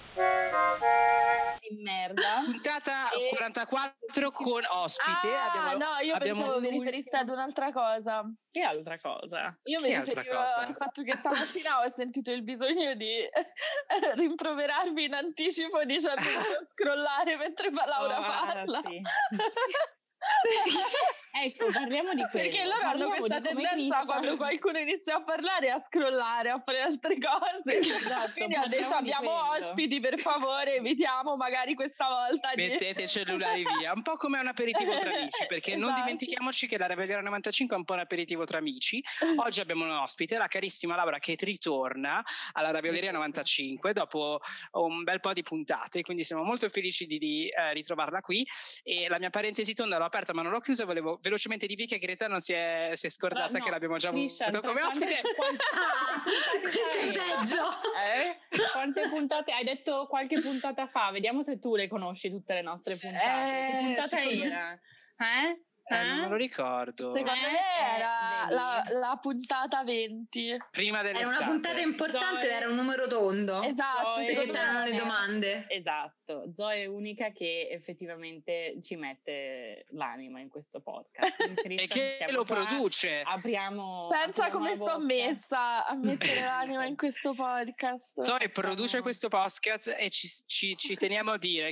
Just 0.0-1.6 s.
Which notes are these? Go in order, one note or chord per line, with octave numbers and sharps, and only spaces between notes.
F#4 C#5 E5 F5
D#4 C5 F5
A#4 F5 G#5